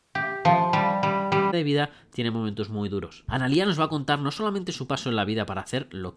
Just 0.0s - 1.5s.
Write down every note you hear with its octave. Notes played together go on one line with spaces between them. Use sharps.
G4
F3
G3
G3
G3